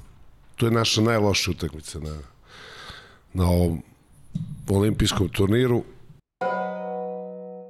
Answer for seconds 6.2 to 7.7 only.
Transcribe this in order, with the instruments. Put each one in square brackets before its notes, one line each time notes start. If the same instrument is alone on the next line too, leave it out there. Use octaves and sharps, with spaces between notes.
[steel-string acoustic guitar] F#3 B4 D#5 [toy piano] C5 F#5 B5